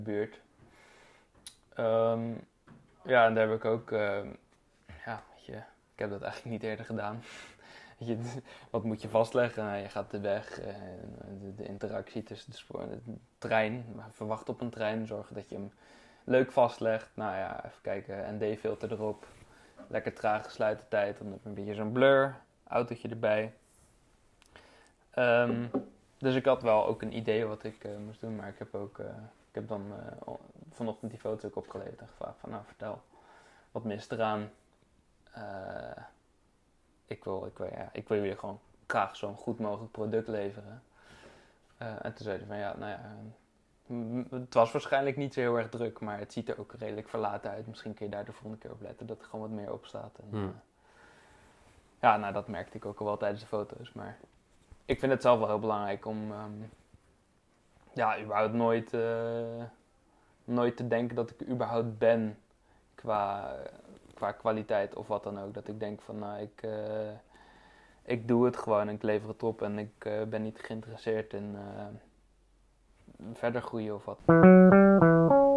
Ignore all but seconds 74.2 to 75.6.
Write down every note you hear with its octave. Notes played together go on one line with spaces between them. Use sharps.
E3
F#3
G3
E3
C#4